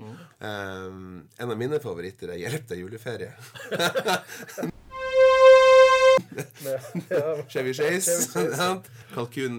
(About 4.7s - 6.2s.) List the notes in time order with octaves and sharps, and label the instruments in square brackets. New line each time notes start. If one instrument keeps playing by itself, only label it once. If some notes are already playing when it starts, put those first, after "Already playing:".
[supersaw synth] C5